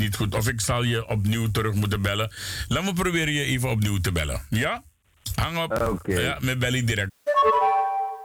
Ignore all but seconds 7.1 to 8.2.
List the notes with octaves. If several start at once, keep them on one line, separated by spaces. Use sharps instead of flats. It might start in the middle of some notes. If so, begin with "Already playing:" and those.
D5
C#6
A4
B5
G5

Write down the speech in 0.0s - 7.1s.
niet goed. Of ik zal je opnieuw terug moeten bellen. Laat me proberen je even opnieuw te bellen. Ja? Hang op. Ja, met belly direct